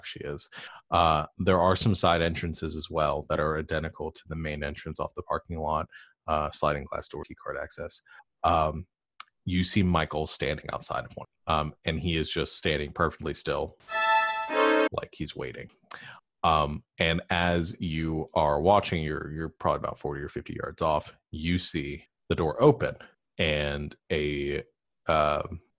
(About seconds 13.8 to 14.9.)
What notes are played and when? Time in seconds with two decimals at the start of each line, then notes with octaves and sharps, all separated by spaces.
13.91 E5 A5
14.50 C#4 D#4 A4 C5 C#5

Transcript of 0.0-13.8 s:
she is. Uh, there are some side entrances as well that are identical to the main entrance off the parking lot, uh, sliding glass door, key card access. Um, you see Michael standing outside of one, um, and he is just standing perfectly still,